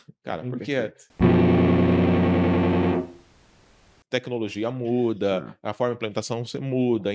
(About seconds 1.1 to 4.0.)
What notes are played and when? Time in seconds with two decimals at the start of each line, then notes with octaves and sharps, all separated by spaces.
1.21 F#2 B2 F3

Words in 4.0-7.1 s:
tecnologia muda, a forma de implementação você muda.